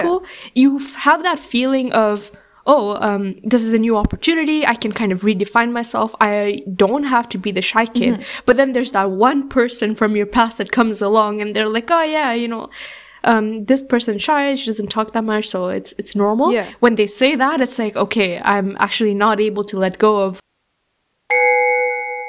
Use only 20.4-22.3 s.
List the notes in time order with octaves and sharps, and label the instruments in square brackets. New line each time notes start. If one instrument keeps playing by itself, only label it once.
[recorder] B4 [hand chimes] G#5 C7 C#7